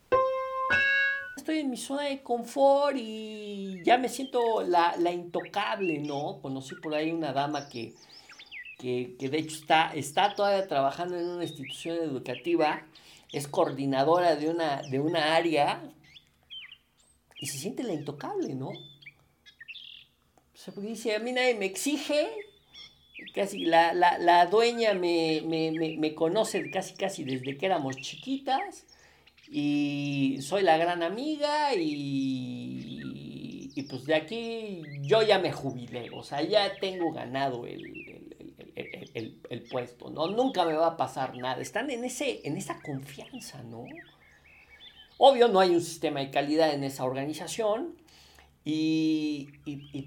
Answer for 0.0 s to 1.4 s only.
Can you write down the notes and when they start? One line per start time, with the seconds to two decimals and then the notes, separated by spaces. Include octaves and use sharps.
0.12 C5
0.70 C#5 F#6 E7